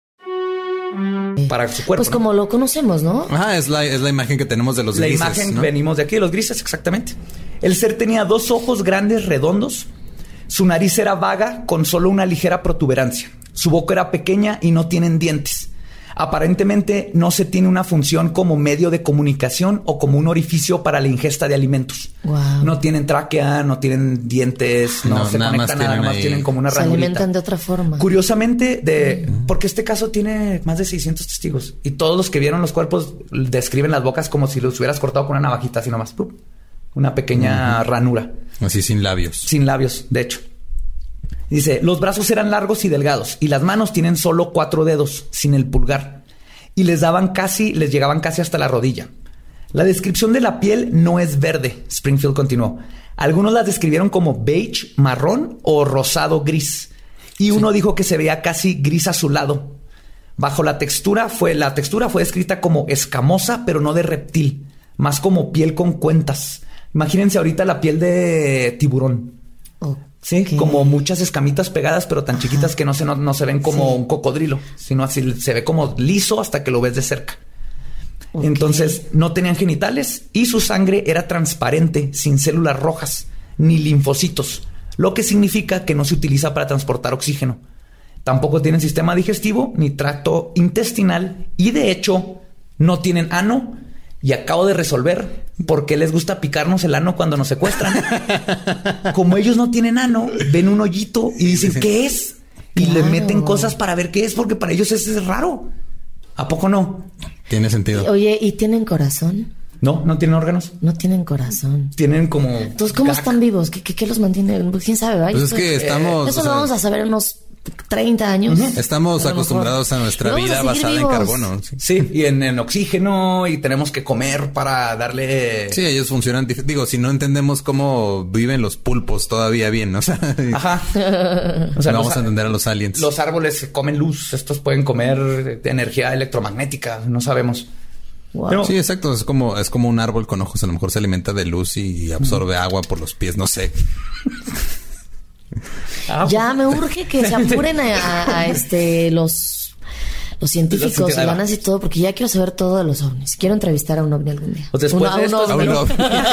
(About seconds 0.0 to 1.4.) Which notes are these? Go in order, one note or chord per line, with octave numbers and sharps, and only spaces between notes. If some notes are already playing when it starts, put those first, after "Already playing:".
F#4
G3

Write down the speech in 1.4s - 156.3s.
Para su cuerpo. Pues como lo conocemos, ¿no? Ajá, es la, es la imagen que tenemos de los grises. La imagen, venimos de aquí, de los grises, exactamente. El ser tenía dos ojos grandes, redondos. Su nariz era vaga, con solo una ligera protuberancia. Su boca era pequeña y no tienen dientes. Aparentemente no se tiene una función como medio de comunicación o como un orificio para la ingesta de alimentos. No tienen tráquea, no tienen dientes, no, se conectan nada, más tienen como una ranurita. Se alimentan de otra forma. Curiosamente, de, porque este caso tiene más de 600 testigos y todos los que vieron los cuerpos describen las bocas como si los hubieras cortado con una navajita así nomás. Una pequeña ranura. Así sin labios. Sin labios, de hecho. Dice, los brazos eran largos y delgados y las manos tienen solo cuatro dedos, sin el pulgar. Y les daban casi, les llegaban casi hasta la rodilla. La descripción de la piel no es verde, Springfield continuó. Algunos la describieron como beige, marrón o rosado gris. Y uno dijo que se veía casi gris azulado. Bajo la textura fue, la textura fue descrita como escamosa, pero no de reptil, más como piel con cuentas. Imagínense ahorita la piel de tiburón. Sí, como muchas escamitas pegadas, pero tan chiquitas que no se, no, se ven como un cocodrilo, sino así se ve como liso hasta que lo ves de cerca. Entonces no tenían genitales y su sangre era transparente, sin células rojas ni linfocitos, lo que significa que no se utiliza para transportar oxígeno. Tampoco tienen sistema digestivo ni tracto intestinal y de hecho no tienen ano y acabo de resolver por qué les gusta picarnos el ano cuando nos secuestran. Como ellos no tienen ano, ven un hoyito y dicen, ¿qué es? Y le meten cosas para ver qué es, porque para ellos eso es raro. ¿A poco no? Tiene sentido. Oye, ¿y tienen corazón? No, no tienen órganos. No tienen corazón. Tienen como. Entonces, ¿cómo están vivos? ¿Qué, qué, los mantiene? ¿Quién sabe? Pues es que estamos. Eso lo vamos a saber en unos 30 años. Estamos acostumbrados a nuestra vida basada en carbono. Sí, y en, oxígeno y tenemos que comer para darle... Sí, ellos funcionan... Digo, si no entendemos cómo viven los pulpos todavía bien, ¿no? O sea, Ajá. O sea, no vamos a entender a los aliens. Los árboles comen luz, estos pueden comer energía electromagnética, no sabemos. sí, exacto. Es como, es como un árbol con ojos. A lo mejor se alimenta de luz y absorbe agua por los pies. No sé. Ah, ya me urge que se apuren a, a, los los científicos y van y todo, porque ya quiero saber todo de los ovnis. Quiero entrevistar a un ovni algún día. Pues después de esto,